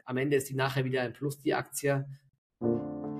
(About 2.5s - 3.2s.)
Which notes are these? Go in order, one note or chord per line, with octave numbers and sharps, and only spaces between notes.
F2 A#2 D3 A3 D4 F4
D3 A3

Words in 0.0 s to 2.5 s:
Am Ende ist die nachher wieder ein Plus, die Aktie.